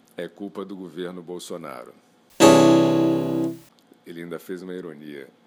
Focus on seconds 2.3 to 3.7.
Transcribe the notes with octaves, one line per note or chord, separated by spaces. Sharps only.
C2 E3 D4 G#4 C#5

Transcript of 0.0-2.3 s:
é culpa do governo Bolsonaro.